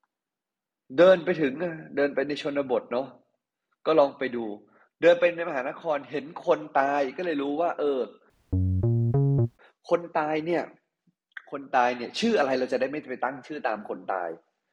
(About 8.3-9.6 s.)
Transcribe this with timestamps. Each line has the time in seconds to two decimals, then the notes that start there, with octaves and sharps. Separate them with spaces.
8.53 F#2
8.83 A#2
9.14 C#3
9.38 A#2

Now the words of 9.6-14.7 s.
คนตายเนี่ยคนตายเนี่ย ชื่ออะไรเราจะได้ไม่ไปตั้งชื่อตามคนตาย